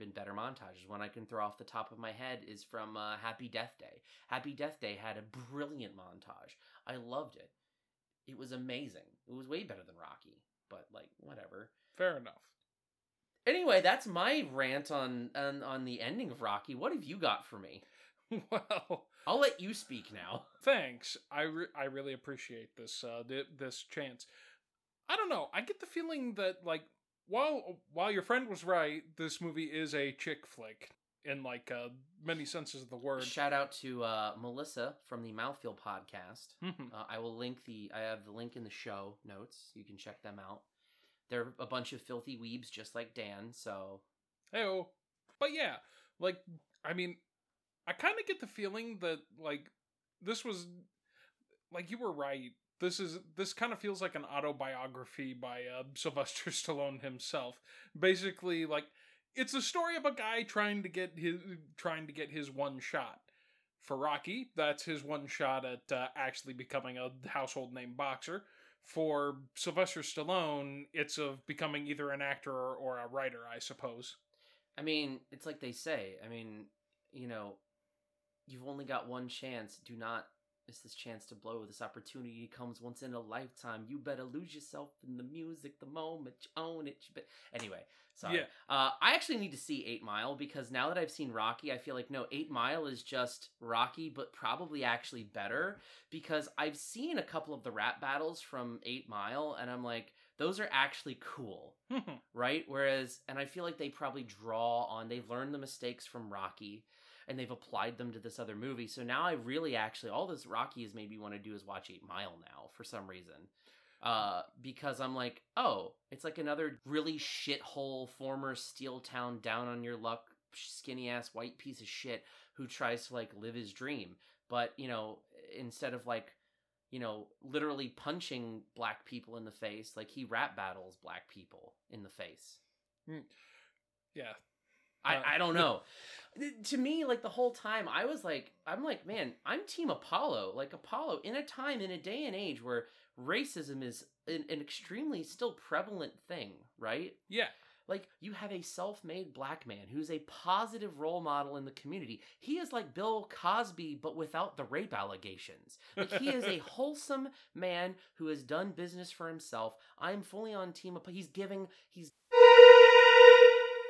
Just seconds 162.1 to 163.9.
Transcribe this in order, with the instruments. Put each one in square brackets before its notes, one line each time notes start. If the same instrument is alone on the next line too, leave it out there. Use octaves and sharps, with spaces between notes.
[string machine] A#4 B4 A#5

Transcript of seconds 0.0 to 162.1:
been better montages. One I can throw off the top of my head is from uh, Happy Death Day. Happy Death Day had a brilliant montage. I loved it. It was amazing. It was way better than Rocky, but like whatever. Fair enough. Anyway, that's my rant on on, on the ending of Rocky. What have you got for me? Well, I'll let you speak now. thanks. I re- I really appreciate this uh th- this chance. I don't know. I get the feeling that like while while your friend was right, this movie is a chick flick in like uh many senses of the word. Shout out to uh, Melissa from the Mouthfeel podcast. Mhm. Uh, I will link the. I have the link in the show notes. You can check them out. They're a bunch of filthy weebs, just like Dan. So Heyo. But yeah, like I mean, I kind of get the feeling that like this was like you were right. This is this kind of feels like an autobiography by uh, Sylvester Stallone himself. Basically, like it's a story of a guy trying to get his trying to get his one shot. For Rocky, that's his one shot at uh, actually becoming a household name boxer. For Sylvester Stallone, it's of becoming either an actor or, a writer, I suppose. I mean, it's like they say. I mean, you know, you've only got one chance. Do not miss this chance to blow. This opportunity comes once in a lifetime. You better lose yourself in the music the moment you own it. You bet-" Anyway, sorry. Yeah. Uh, I actually need to see Eight Mile because now that I've seen Rocky, I feel like no, Eight Mile is just Rocky, but probably actually better because I've seen a couple of the rap battles from Eight Mile, and I'm like, those are actually cool right? Whereas, and I feel like they probably draw on, they've learned the mistakes from Rocky and they've applied them to this other movie. So now I really actually, all this Rocky has made me want to do is watch Eight Mile now for some reason. Uh, because I'm like, oh, it's like another really shithole former steel town down on your luck, skinny ass white piece of shit who tries to like live his dream. But, you know, instead of like, you know, literally punching black people in the face, like he rap battles black people in the face. Yeah. I, Uh, I don't know. To me, like the whole time, I was like, I'm like, man, I'm Team Apollo. Like Apollo, in a time, in a day and age where racism is an, an extremely still prevalent thing, right? Yeah. Like you have a self-made black man who's a positive role model in the community. He is like Bill Cosby, but without the rape allegations. Like he is a wholesome man who has done business for himself. I'm fully on team. He's giving he's